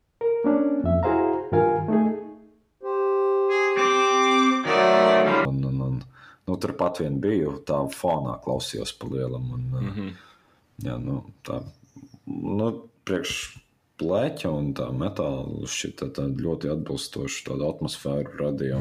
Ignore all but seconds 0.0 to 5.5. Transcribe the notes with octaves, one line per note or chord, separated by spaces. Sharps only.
A#4
A#3 C#4 D4
F2 E5
E4 F#4 G#4 C5 F5 A#5
G2 D#3 F4 A#4 F5 G#5
A3 D#4 G#4
G4 C5
G#4
C4 D6
D#3 F#3 A3 D#4 F#4 D5
D3 F#3 G3 E4 F5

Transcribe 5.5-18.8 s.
un, un, un nu, turpat vien biju, tā fonā klausījos pa lielam. Un, mm. -hmm. Jā, nu, tā, nu, priekš plēķa un tā metāla šita tā ļoti atbilstoša tāda atmosfēra radīja.